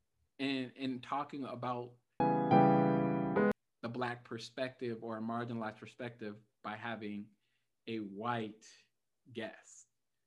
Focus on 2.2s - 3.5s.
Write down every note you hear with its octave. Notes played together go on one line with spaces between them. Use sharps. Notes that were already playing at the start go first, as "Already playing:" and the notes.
Already playing: C#3 E3 G3 B3 G#5
C#3 E3 G3 B3 G5
G#3 B3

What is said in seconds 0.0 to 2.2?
in in talking about